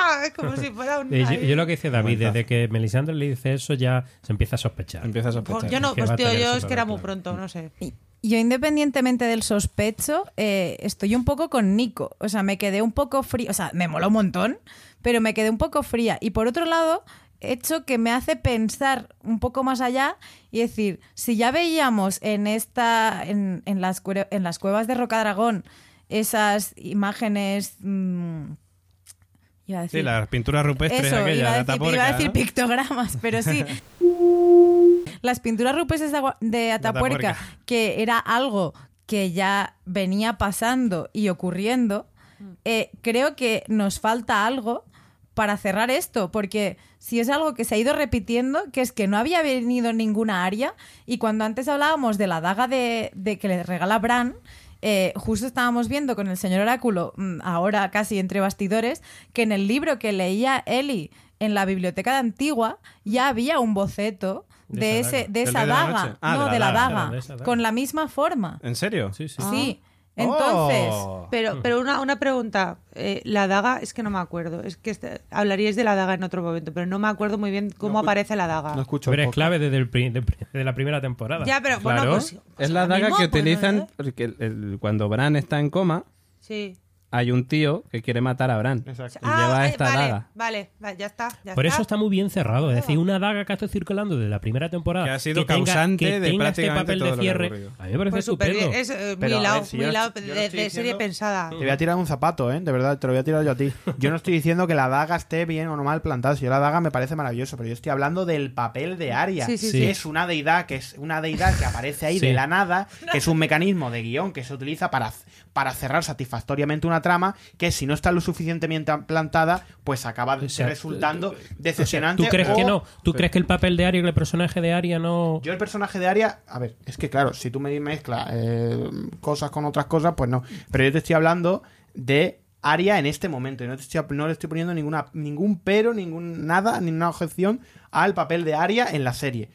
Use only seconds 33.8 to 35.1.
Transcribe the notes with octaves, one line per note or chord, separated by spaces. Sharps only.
F4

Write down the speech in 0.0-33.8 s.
Es como si fuera un. Yo, yo lo que dice David, desde que Melisandre le dice eso ya se empieza a sospechar. Empieza a sospechar. Pues yo no, pues tío, yo es que era muy pronto, no sé. Yo, independientemente del sospecho, eh, estoy un poco con Nico. O sea, me quedé un poco fría. O sea, me mola un montón, pero me quedé un poco fría. Y por otro lado, hecho que me hace pensar un poco más allá y decir, si ya veíamos en esta, en, en las, cue- en las cuevas de Rocadragón, esas imágenes. mm, iba a Sí, decir- las pinturas rupestres eso, iba a de decir, Atapuerca, iba a decir ¿no? pictogramas, pero sí,